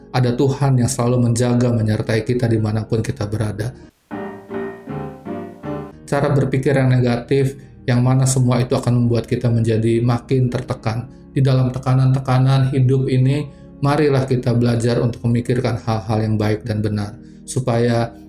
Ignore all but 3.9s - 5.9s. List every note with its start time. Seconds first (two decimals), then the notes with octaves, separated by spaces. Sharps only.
4.11 A#1 G#2 G3 D4 G4
4.49 A#1 A#2 G3
4.87 D#2 D3 G#3 C4
5.25 G2 F3 A#3 D4
5.63 D#2 D3 G#3 D4